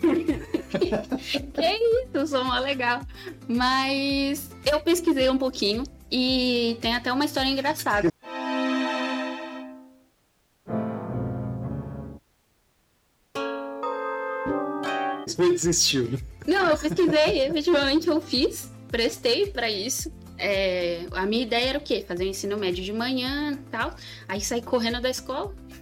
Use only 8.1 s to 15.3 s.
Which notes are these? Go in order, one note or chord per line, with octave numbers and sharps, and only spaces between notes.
C4 E4 D#5 A5
A2 C3 E3 F3 G#3 A3
C2 F2 G#2 B2 F3
G1 D2 C#3
A#3 C#4 A4 G#5
A4 B4 C5 A#5 D#6
C#4 D4 G4
E4 F#4 C#5 D#5 F#5 G5 G7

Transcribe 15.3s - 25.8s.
Você desistiu. né? Não, eu pesquisei, efetivamente eu fiz, prestei pra isso. É, a minha ideia era o quê? Fazer o ensino médio de manhã e tal. Aí sair correndo da escola